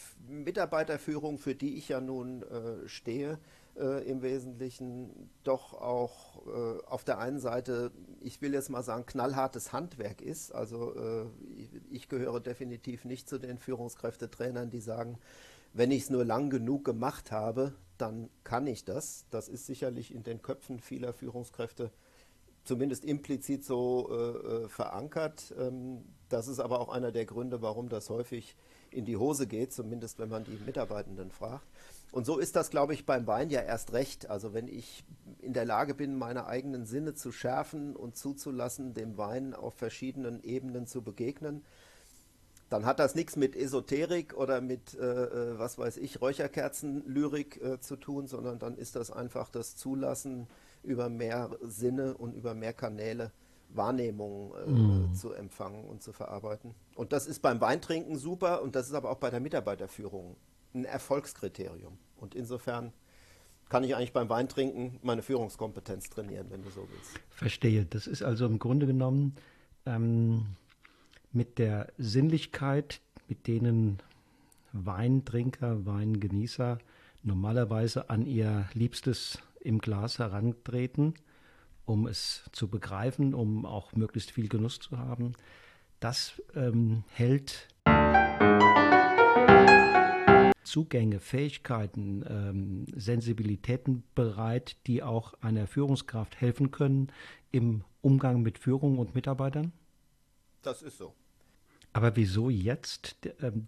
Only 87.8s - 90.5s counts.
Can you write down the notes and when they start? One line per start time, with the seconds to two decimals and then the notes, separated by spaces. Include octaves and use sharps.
87.86 D2
88.14 G5
88.40 G#2
88.60 B5
88.76 D4
88.92 F#4
89.18 A#4
89.36 B3
89.48 C2
89.68 G#5
89.94 F#4
90.28 C2